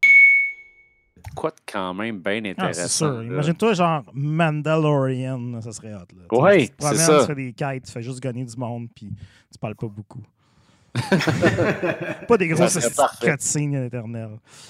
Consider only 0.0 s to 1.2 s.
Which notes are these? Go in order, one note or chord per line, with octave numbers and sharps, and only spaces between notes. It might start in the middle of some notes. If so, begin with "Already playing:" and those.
C#7